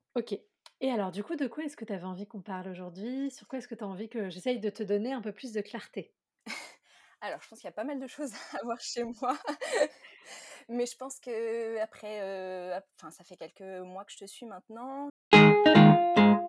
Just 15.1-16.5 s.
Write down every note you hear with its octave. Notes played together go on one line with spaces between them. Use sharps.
G#2 D#3 G#3 G#4
D#4
D#2 D#3 G#3 F4
G#2 G#3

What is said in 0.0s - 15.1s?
Ok, et alors, du coup, de quoi est-ce que tu avais envie qu'on parle aujourd'hui? Sur quoi est-ce que tu as envie que j'essaye de te donner un peu plus de clarté? Alors, je pense qu'il y a pas mal de choses à voir chez moi. Mais je pense que après, euh, enfin, ça fait quelques mois que je te suis maintenant.